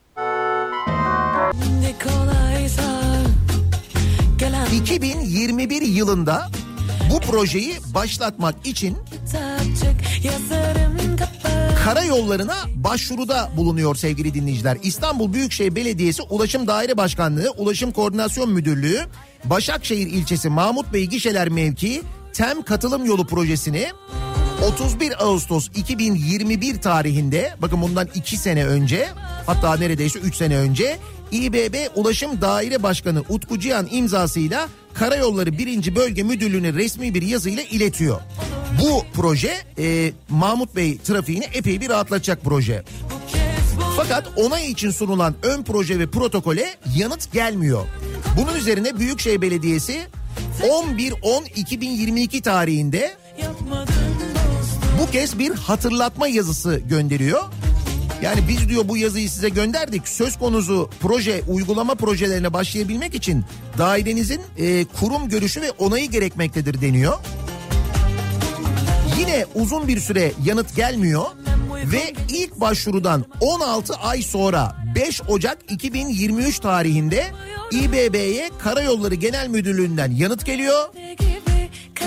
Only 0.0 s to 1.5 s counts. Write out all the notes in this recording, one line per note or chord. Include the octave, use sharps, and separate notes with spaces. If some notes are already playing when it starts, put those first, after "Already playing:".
B2 A4 F#5
B5 C6
D#2 A3 C5 D#5 C6
F#4
F#3 D4 E4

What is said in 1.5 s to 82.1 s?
Ne kolaysa 2021 yılında bu projeyi başlatmak için karayollarına başvuruda bulunuyor sevgili dinleyiciler. İstanbul Büyükşehir Belediyesi Ulaşım Daire Başkanlığı, Ulaşım Koordinasyon Müdürlüğü, Başakşehir ilçesi Mahmut Bey Gişeler Mevki TEM Katılım Yolu Projesi'ni 31 Ağustos 2021 tarihinde bakın bundan 2 sene önce hatta neredeyse 3 sene önce İBB Ulaşım Daire Başkanı Utku Cihan imzasıyla Karayolları 1. Bölge Müdürlüğü'ne resmi bir yazıyla iletiyor. Bu proje e, Mahmut Bey trafiğini epey bir rahatlatacak proje. Fakat onay için sunulan ön proje ve protokole yanıt gelmiyor. Bunun üzerine Büyükşehir Belediyesi 11-10-2022 tarihinde bu kez bir hatırlatma yazısı gönderiyor. Yani biz diyor bu yazıyı size gönderdik. Söz konusu proje, uygulama projelerine başlayabilmek için dairenizin e, kurum görüşü ve onayı gerekmektedir deniyor. Yine uzun bir süre yanıt gelmiyor. Ve ilk başvurudan 16 ay sonra 5 Ocak 2023 tarihinde İBB'ye Karayolları Genel Müdürlüğü'nden yanıt geliyor.